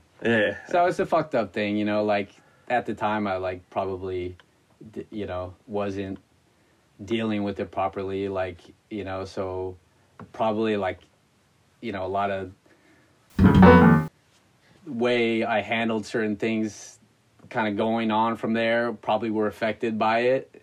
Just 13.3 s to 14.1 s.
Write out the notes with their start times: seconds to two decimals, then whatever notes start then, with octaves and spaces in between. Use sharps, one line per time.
13.39 F#2
13.44 F2 C#3
13.55 F#2
13.62 F2 F#3 B3
13.81 D#2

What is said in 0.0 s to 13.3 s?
yeah So it's a fucked up thing, you know. Like at the time, I like probably, you know, wasn't dealing with it properly. Like you know, so probably like, you know, a lot of